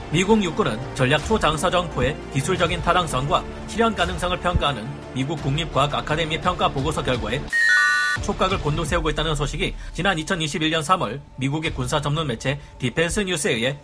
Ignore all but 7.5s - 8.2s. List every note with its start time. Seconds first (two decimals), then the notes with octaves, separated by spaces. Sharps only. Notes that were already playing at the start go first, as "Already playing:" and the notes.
7.53 A#6
7.61 A6
7.69 F#6
7.77 D6